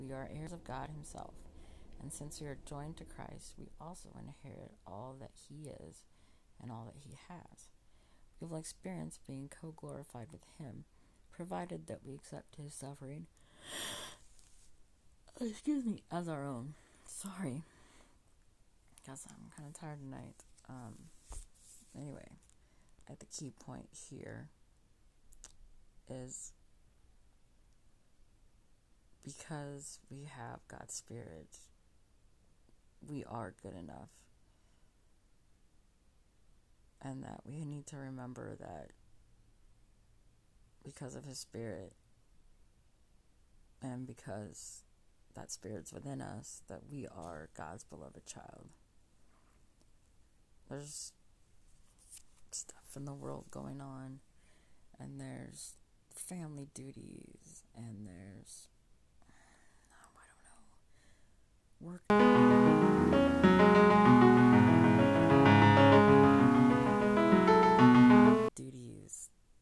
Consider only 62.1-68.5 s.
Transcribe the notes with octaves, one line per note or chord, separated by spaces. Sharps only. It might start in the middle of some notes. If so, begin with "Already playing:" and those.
Already playing: G#3
B3
B2
G#3
D#3
F#3
E2
C#4
C#4
F#3
G#3
G#3
G#3
B2
F#4
B2
G#2
E3
G#2
C#4
E3
C#3
G#2
G#2
C#4
G#3
C#3
C#3
B2
B2
B3
G#3
G#3
E4
F#3
A4
A4
B2
B2
G#3
A3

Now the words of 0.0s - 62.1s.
we are heirs of God Himself. And since we are joined to Christ, we also inherit all that He is and all that He has. We will experience being co glorified with Him, provided that we accept His suffering excuse me, as our own. Sorry. Guess I'm kind of tired tonight. Um, anyway, at the key point here is because we have God's Spirit, we are good enough. And that we need to remember that because of His Spirit, and because that spirit's within us, that we are God's beloved child. There's stuff in the world going on, and there's family duties, and there's, I don't know, work